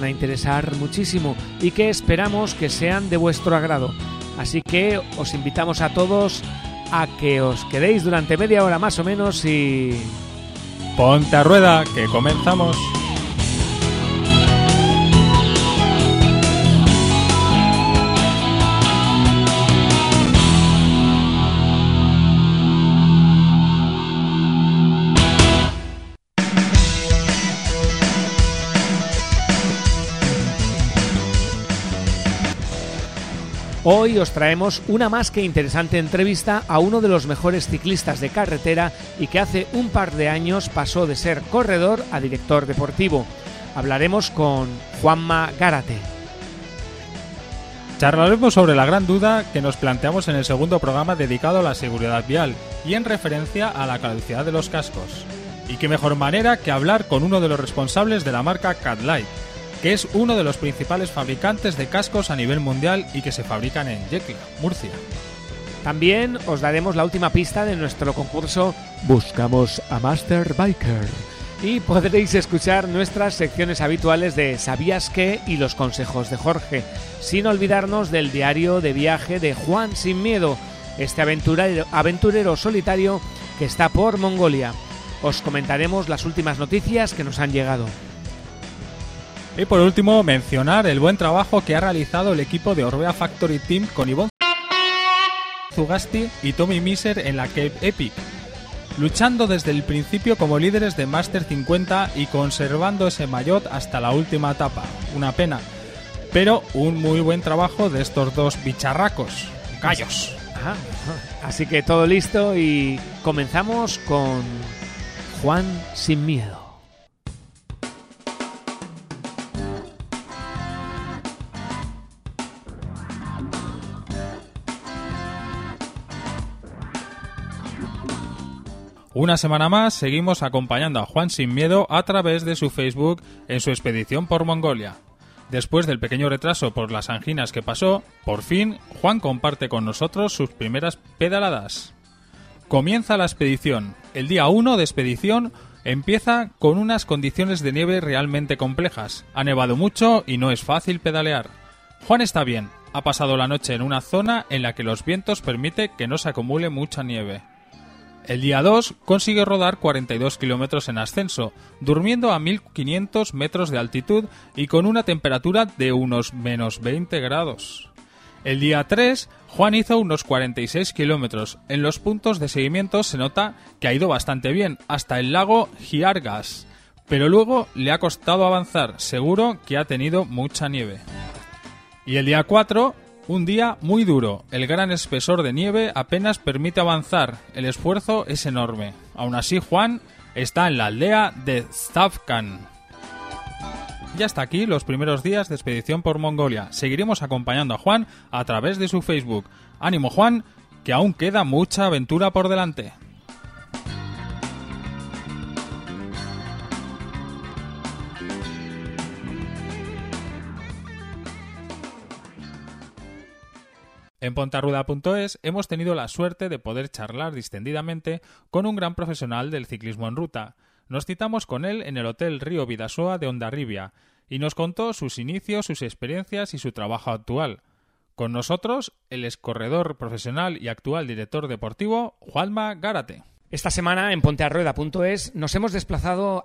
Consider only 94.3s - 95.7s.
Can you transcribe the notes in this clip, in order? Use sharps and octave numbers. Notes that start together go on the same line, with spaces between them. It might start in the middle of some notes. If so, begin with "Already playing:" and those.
F4
F#4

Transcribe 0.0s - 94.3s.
a interesar muchísimo y que esperamos que sean de vuestro agrado. Así que os invitamos a todos a que os quedéis durante media hora más o menos y Ponte a rueda, que comenzamos. Hoy os traemos una más que interesante entrevista a uno de los mejores ciclistas de carretera y que hace un par de años pasó de ser corredor a director deportivo. Hablaremos con Juanma Gárate. Charlaremos sobre la gran duda que nos planteamos en el segundo programa dedicado a la seguridad vial y en referencia a la caducidad de los cascos. Y qué mejor manera que hablar con uno de los responsables de la marca Catlight, que es uno de los principales fabricantes de cascos a nivel mundial y que se fabrican en Yecla, Murcia. También os daremos la última pista de nuestro concurso Buscamos a Master Biker. Y podréis escuchar nuestras secciones habituales de ¿Sabías qué? y los consejos de Jorge, sin olvidarnos del diario de viaje de Juan Sin Miedo, este aventurero, aventurero solitario que está por Mongolia. Os comentaremos las últimas noticias que nos han llegado. Y por último, mencionar el buen trabajo que ha realizado el equipo de Orbea Factory Team con Ivonne